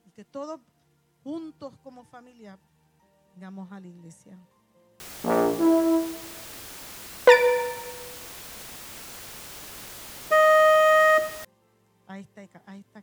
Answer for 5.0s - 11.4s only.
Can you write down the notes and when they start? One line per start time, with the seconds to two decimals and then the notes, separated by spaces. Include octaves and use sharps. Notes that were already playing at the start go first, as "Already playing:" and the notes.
5.24 A#1
5.59 E4
7.27 B4 A#5 A6 D7
10.31 D#5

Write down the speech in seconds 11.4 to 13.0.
a esta, a esta